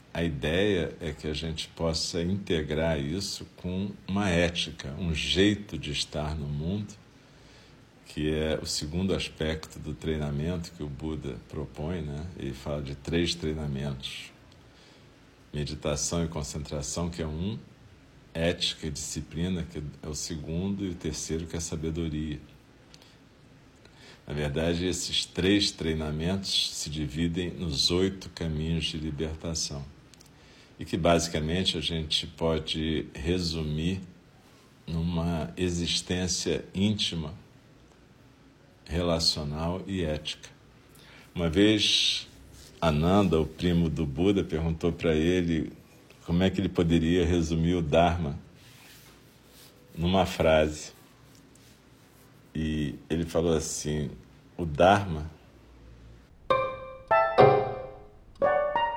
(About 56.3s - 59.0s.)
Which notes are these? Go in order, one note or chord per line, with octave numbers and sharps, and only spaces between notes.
C5 D6
E5 G5 A5
G#2 C3 B3 G5 C6 D6
C#5 D5 F#5
A#5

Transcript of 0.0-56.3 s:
A ideia é que a gente possa integrar isso com uma ética, um jeito de estar no mundo que é o segundo aspecto do treinamento que o Buda propõe, né? Ele fala de três treinamentos: meditação e concentração, que é um, ética e disciplina, que é o segundo, e o terceiro, que é sabedoria. Na verdade, esses três treinamentos se dividem nos oito caminhos de libertação. E que basicamente a gente pode resumir numa existência íntima relacional e ética. Uma vez, Ananda, o primo do Buda, perguntou para ele como é que ele poderia resumir o Dharma numa frase. E ele falou assim: o Dharma